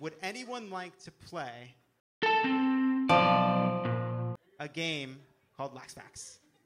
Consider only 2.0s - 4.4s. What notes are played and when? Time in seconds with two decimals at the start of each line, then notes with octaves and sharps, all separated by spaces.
2.23 A4 A5
2.44 C4
3.09 B1 F3 D5
3.85 A#2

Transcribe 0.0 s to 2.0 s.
Would anyone like to play